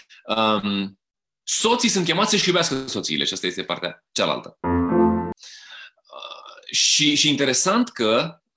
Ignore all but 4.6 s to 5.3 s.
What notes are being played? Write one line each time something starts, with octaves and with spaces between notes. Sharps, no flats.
F2
F3 A3